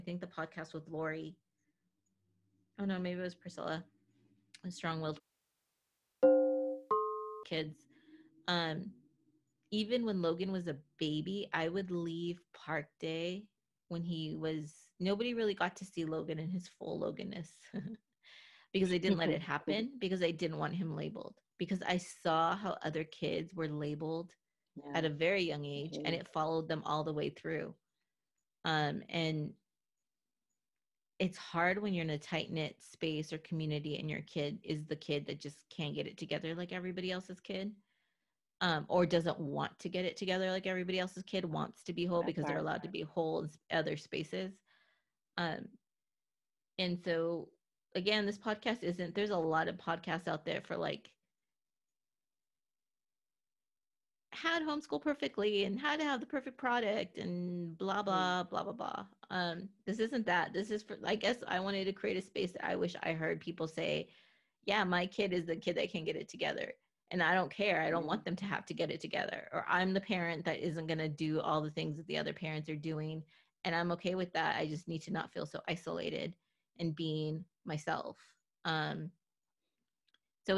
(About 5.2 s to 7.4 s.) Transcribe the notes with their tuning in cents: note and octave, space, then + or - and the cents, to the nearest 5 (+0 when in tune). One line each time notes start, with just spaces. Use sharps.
D4 +10 C5 +0 F#5 +0
A4 -35 C6 +25 D#6 +0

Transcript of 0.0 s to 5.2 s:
think the podcast with lori. Oh no maybe it was priscilla strong-willed